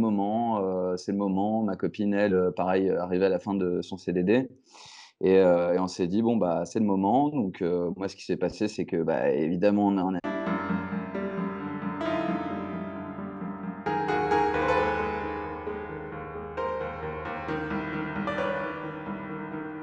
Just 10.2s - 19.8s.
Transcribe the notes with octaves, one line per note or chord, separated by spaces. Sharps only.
G3 D4 E4
F#2
F#2
F#2
G3
F#2
D3
F#2
E4
D3 D#4 F4
F#2
G3
F#2
D3
G3
F#2
F#2
D#3 G#4 A#4
D#2 F#4 G#4
D#3 G#4 A#4
D#2 B4
C5
A4 B4
G#3
G#3
D#3
D#2
G#3
D#3
D#2
G#3
G#3 A#4 C5
D#2
D#2
D#2
D#3
C2
D#3
C2
D5
D#3 B4 C#5
D#3
D#3
C2
D#3
D#3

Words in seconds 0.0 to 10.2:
moment, c'est le moment. Ma copine, elle, pareil, arrivait à la fin de son CDD. Et, et, on s'est dit bon bah c'est le moment. Donc moi ce qui s'est passé c'est que bah évidemment